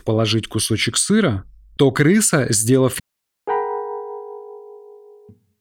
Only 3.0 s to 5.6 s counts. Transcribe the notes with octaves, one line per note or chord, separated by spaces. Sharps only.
G#4 A#4 F#5 G5 A#5 B5